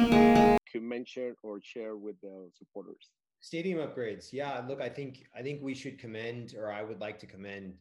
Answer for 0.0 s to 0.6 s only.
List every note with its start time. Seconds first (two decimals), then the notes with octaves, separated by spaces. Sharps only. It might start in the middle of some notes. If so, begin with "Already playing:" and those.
Already playing: A#3
0.12 G#3
0.35 G#3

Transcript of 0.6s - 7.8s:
could mention or share with the supporters? Stadium upgrades. Yeah, look, I think I think we should commend, or I would like to commend,